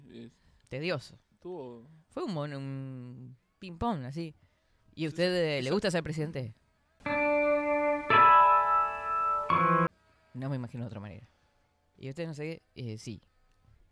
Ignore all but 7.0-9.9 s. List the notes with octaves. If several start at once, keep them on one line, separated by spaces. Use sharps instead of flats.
D4
A4 D5 E5 G#5 B5
E3 F3 C#6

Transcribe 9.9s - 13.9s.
No me imagino de otra manera. ¿Y usted no sé qué? Eh, sí.